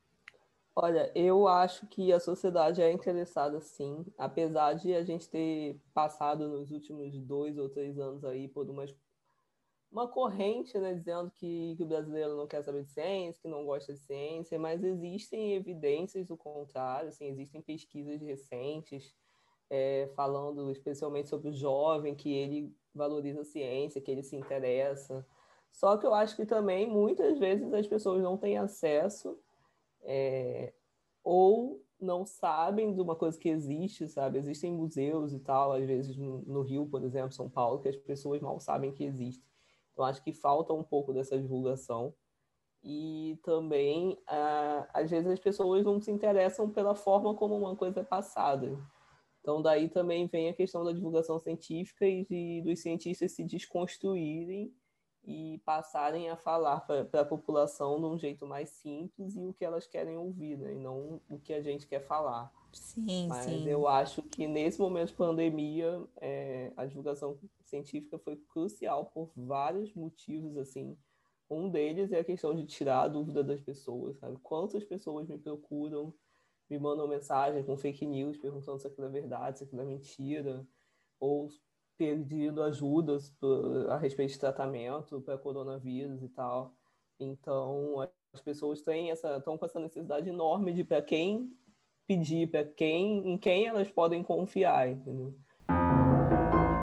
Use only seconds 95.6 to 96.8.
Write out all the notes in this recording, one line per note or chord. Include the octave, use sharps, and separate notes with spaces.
F2
F#1
A1
A1
A1 C6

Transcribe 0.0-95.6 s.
Olha, eu acho que a sociedade é interessada sim, apesar de a gente ter passado nos últimos dois ou três anos aí por uma, uma corrente, né, dizendo que, que o brasileiro não quer saber de ciência, que não gosta de ciência, mas existem evidências do contrário, assim, existem pesquisas recentes é, falando especialmente sobre o jovem, que ele valoriza a ciência, que ele se interessa. Só que eu acho que também muitas vezes as pessoas não têm acesso é, ou não sabem de uma coisa que existe, sabe? Existem museus e tal, às vezes no, Rio, por exemplo, São Paulo, que as pessoas mal sabem que existe. Então, acho que falta um pouco dessa divulgação. E também, ah, às vezes, as pessoas não se interessam pela forma como uma coisa é passada. Então, daí também vem a questão da divulgação científica e de, dos cientistas se desconstruírem e passarem a falar para a população de um jeito mais simples e o que elas querem ouvir, né? e não o que a gente quer falar. Sim, Mas sim. eu acho que nesse momento de pandemia, é, a divulgação científica foi crucial por vários motivos, assim. Um deles é a questão de tirar a dúvida das pessoas, sabe? Quantas pessoas me procuram, me mandam mensagem com fake news, perguntando se aquilo é verdade, se aquilo é mentira, ou pedindo ajudas a respeito de tratamento para coronavírus e tal. Então, as pessoas têm essa, estão com essa necessidade enorme de para quem pedir, para quem, em quem elas podem confiar, entendeu?